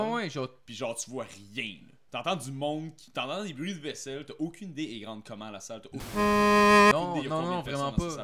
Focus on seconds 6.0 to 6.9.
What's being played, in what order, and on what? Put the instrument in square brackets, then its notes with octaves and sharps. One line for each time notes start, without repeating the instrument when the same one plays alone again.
[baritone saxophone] G#3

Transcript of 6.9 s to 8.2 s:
Non, idée il y a non, combien non, de personnes vraiment dans cette pas.